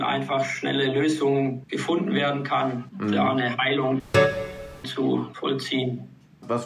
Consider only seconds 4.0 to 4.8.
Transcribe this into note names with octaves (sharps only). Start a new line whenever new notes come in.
D3 F#3